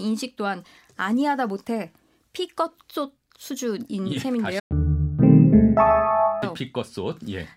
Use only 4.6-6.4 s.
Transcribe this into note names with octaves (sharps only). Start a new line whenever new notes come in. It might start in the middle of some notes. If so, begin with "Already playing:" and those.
D#2 D3
B2 D#3 F3 G3 A3 C4
D2 G#3 A3
E5 G#5 A5 C#6 D#6